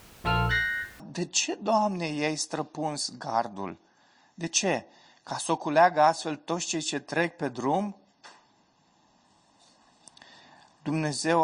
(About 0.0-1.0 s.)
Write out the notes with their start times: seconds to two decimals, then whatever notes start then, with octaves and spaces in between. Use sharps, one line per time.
0.24 A#1 F4 A4 E6 F6
0.49 F#6 G6 A6 A#6 C7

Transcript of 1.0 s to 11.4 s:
de ce, Doamne, ei străpuns gardul? De ce? Ca să o culeagă astfel toți cei ce trec pe drum? Dumnezeu